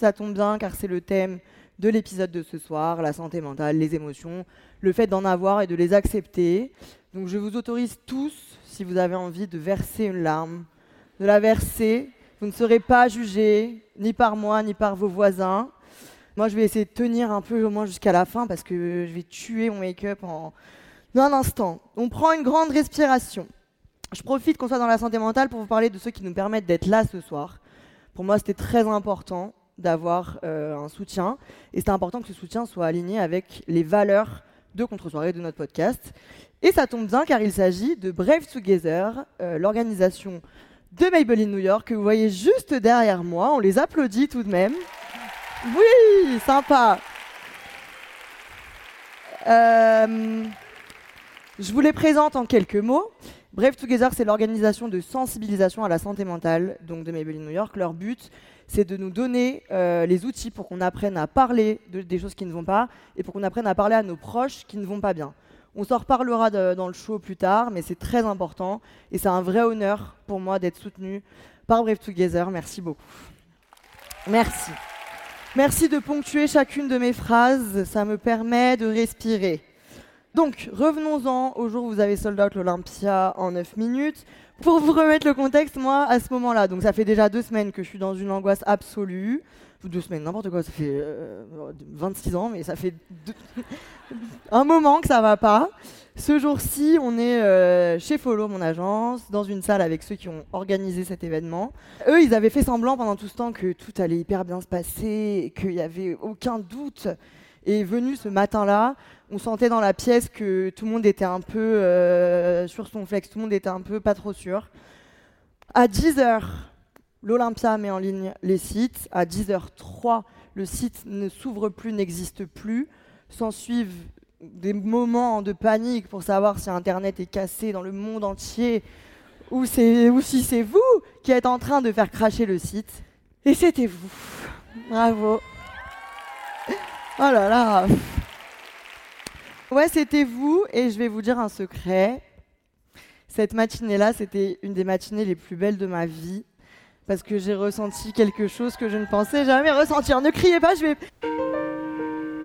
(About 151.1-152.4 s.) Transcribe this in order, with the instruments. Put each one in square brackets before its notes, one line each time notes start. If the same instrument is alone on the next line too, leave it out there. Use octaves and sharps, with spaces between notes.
[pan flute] D#4 [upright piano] A#4
[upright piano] C5
D5
A#4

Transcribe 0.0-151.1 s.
Ça tombe bien car c'est le thème de l'épisode de ce soir, la santé mentale, les émotions, le fait d'en avoir et de les accepter. Donc je vous autorise tous, si vous avez envie de verser une larme, de la verser. Vous ne serez pas jugés, ni par moi, ni par vos voisins. Moi, je vais essayer de tenir un peu au moins jusqu'à la fin parce que je vais tuer mon make-up en un instant. On prend une grande respiration. Je profite qu'on soit dans la santé mentale pour vous parler de ceux qui nous permettent d'être là ce soir. Pour moi, c'était très important d'avoir euh, un soutien et c'est important que ce soutien soit aligné avec les valeurs de contre-soirée de notre podcast. Et ça tombe bien car il s'agit de Brave Together, euh, l'organisation de Maybelline New York que vous voyez juste derrière moi. On les applaudit tout de même. Oui, sympa. Euh, je vous les présente en quelques mots. Brave Together, c'est l'organisation de sensibilisation à la santé mentale donc de Maybelline New York. Leur but, c'est de nous donner euh, les outils pour qu'on apprenne à parler de, des choses qui ne vont pas et pour qu'on apprenne à parler à nos proches qui ne vont pas bien. On s'en reparlera dans le show plus tard, mais c'est très important et c'est un vrai honneur pour moi d'être soutenu par Brave Together. Merci beaucoup. Merci. Merci de ponctuer chacune de mes phrases, ça me permet de respirer. Donc, revenons-en au jour où vous avez sold out l'Olympia en 9 minutes. Pour vous remettre le contexte, moi, à ce moment-là, donc ça fait déjà deux semaines que je suis dans une angoisse absolue. Deux semaines, n'importe quoi, ça fait euh, 26 ans, mais ça fait deux- un moment que ça va pas. Ce jour-ci, on est euh, chez Follow, mon agence, dans une salle avec ceux qui ont organisé cet événement. Eux, ils avaient fait semblant pendant tout ce temps que tout allait hyper bien se passer, qu'il n'y avait aucun doute. Et venu ce matin-là, on sentait dans la pièce que tout le monde était un peu euh, sur son flex, tout le monde était un peu pas trop sûr. À 10h, l'Olympia met en ligne les sites. À 10h03, le site ne s'ouvre plus, n'existe plus. S'en suivent des moments de panique pour savoir si Internet est cassé dans le monde entier ou, ou si c'est vous qui êtes en train de faire cracher le site. Et c'était vous. Bravo. Oh là là. Ouais, c'était vous et je vais vous dire un secret. Cette matinée-là, c'était une des matinées les plus belles de ma vie parce que j'ai ressenti quelque chose que je ne pensais jamais ressentir. Ne criez pas, je vais